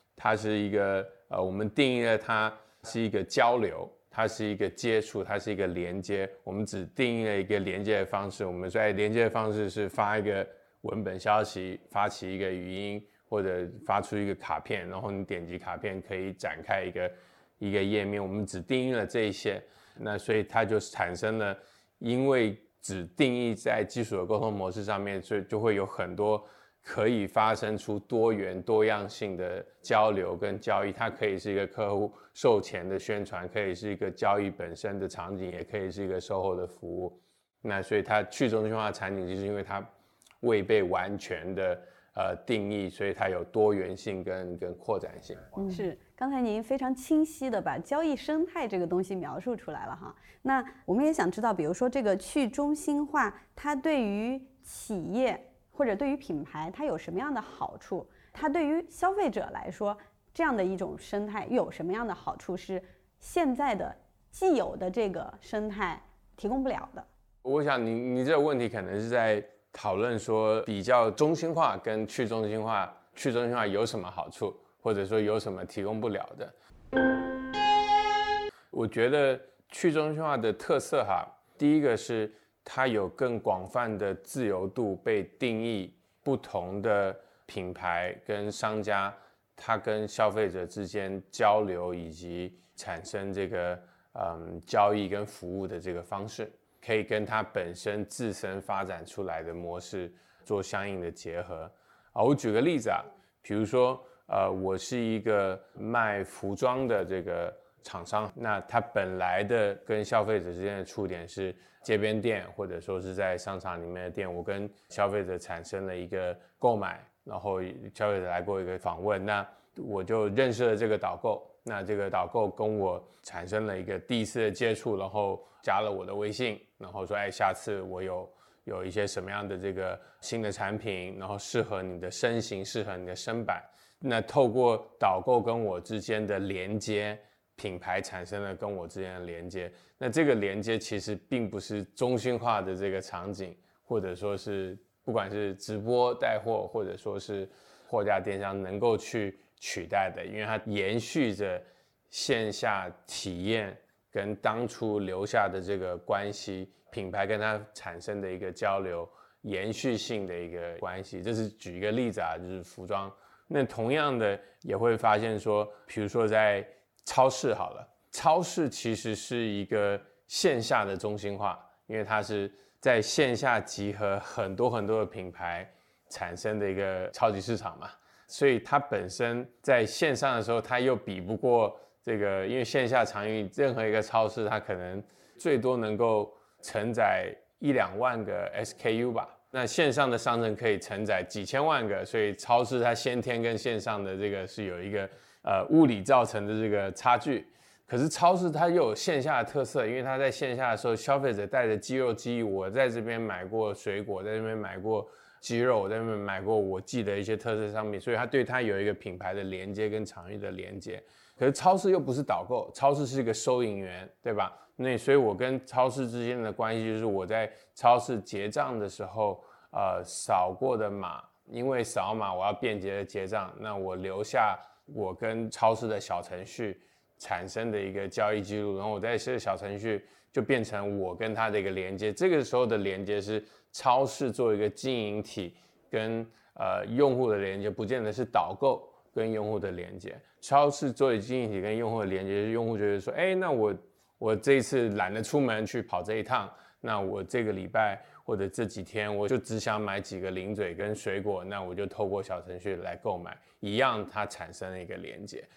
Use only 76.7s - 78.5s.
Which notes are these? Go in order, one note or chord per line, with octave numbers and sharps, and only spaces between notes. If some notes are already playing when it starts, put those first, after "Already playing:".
C4 G6
G#4